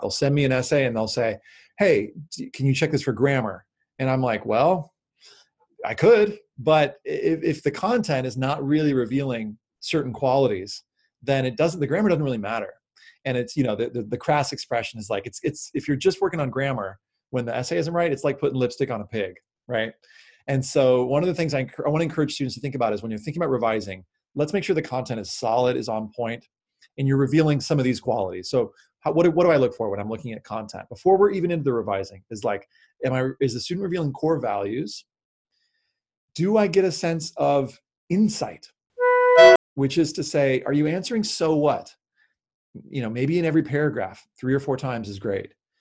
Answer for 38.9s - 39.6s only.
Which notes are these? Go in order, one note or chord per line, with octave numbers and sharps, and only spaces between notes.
B4
F#4 E5